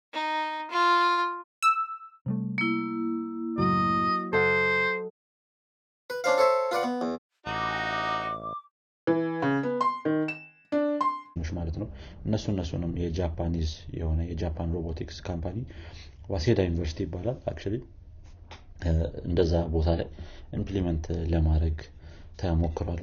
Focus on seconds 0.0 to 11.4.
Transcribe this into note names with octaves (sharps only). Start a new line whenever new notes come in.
D#4
F4
E6
C3 G3 A3
A#3 E4
F#1 C#2 A2 F#3 D#5
F#1 A4 C5 D#5 F#5
B4
C#4 D4 C5 F5
A4 C5 C#5 E5
F4 B4 D5 F#5
B3
E2
A1 D#4 F#4 D6
E3
C#3
B3
C6
D#3
E7
D4
C6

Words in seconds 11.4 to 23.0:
ኦች ማለት ነው። እነሱ እነሱንም የ Japanese የሆነ የጃፓን robotics company ዋሴዳ ዩኒቨርሲቲ ይባላል actually እንደዛ ቦታ ላይ implement ለማድረግ ተሞክሯል